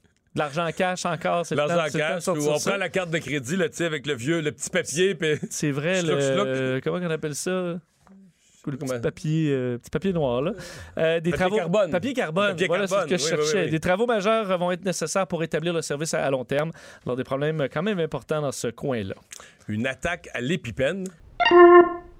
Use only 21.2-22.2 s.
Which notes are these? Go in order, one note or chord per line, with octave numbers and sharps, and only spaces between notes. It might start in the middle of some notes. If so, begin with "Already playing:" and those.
F5
A#5
F4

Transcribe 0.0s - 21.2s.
De l'argent cash encore, c'est L'argent en cash, ou on ça. prend la carte de crédit, là, tu sais, avec le vieux, le petit papier, puis C'est vrai, le, comment on appelle ça? Le petit Comment? papier, euh, petit papier noir, là. Euh, des Papier travaux, carbone. Papier carbone. Papier voilà, c'est ce que je oui, cherchais. oui, oui. Des travaux majeurs vont être nécessaires pour établir le service à, à long terme. Alors, des problèmes quand même importants dans ce coin-là. une attaque à l'épipène.